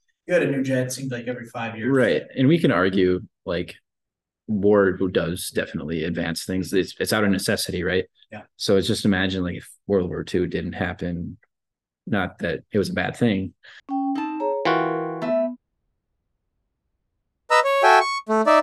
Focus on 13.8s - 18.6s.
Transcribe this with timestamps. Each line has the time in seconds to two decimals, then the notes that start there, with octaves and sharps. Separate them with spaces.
13.89 C#4 G5
14.15 C4 D#4 A5
14.40 G#4 C#5 A#5
14.65 E3 F4 F#4 A#4 G5
15.22 A3 B3 E5
17.51 B4 D#5 A#5 E6
17.64 C#5
17.83 F#4 A4 E5 G5 G#5
18.00 C#6
18.29 A3
18.46 D#4 D5 E5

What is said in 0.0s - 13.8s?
you had a new jet, seemed like every five years. Right. And we can argue like war who does definitely advance things. It's it's out of necessity, right? Yeah. So it's just imagine like if World War II didn't happen, not that it was a bad thing,